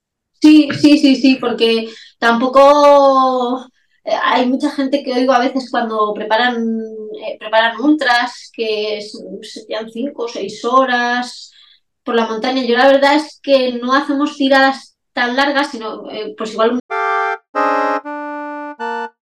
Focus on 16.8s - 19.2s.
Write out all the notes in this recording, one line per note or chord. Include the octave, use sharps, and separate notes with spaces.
G4 A4 F5 G5 D6
C#4 D4 G#4 C5 D#5 E6
D4
A#3 A5 F#6